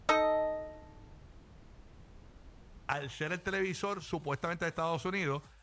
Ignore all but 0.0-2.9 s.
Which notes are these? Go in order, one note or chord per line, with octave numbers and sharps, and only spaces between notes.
D#4 A4 D#5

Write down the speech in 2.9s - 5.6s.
al ser el televisor supuestamente de Estados Unidos,